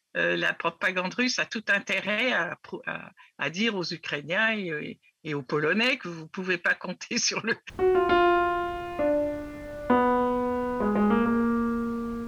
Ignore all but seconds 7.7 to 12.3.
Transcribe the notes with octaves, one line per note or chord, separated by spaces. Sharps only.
F#4
F4
F4
D4
B3
G#3
G#3
A#3
A#3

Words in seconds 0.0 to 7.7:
euh, la propagande russe a tout intérêt à, à, dire aux Ukrainiens et, aux Polonais que vous pouvez pas compter sur, le,